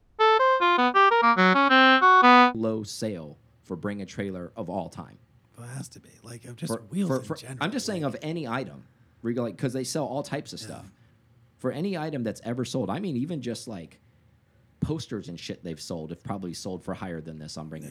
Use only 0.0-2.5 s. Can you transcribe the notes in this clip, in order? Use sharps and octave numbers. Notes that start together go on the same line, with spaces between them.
A4
C5
F4
B3
G4
A#4
A#3
F#3
C#4
C4
F#4
B3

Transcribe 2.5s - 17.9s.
low sale for bring a trailer of all time. Well, it has to be like of just For- wheels for- in general. I'm just saying like, of any item, like because they sell all types of stuff. For any item that's ever sold, I mean, even just like posters and shit they've sold have probably sold for higher than this on Bring a